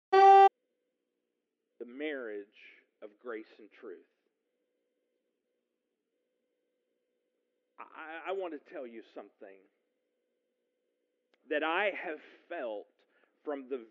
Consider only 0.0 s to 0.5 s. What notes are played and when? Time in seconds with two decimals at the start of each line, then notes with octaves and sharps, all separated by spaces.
0.13 G4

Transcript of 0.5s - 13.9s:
The marriage of grace and truth. I, I want to tell you something that I have felt from the